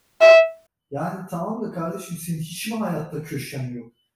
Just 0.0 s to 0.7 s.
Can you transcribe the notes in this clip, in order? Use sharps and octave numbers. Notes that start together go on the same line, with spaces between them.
E5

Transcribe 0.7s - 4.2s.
Yani tamam da kardeşim senin hiç mi hayatta köşen yok?